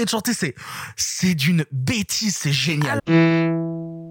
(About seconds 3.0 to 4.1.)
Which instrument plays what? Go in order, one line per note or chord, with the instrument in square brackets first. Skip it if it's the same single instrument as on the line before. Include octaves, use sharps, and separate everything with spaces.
[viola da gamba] E3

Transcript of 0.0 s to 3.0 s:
et de chanter. C'est c'est d'une bêtise, c'est génial.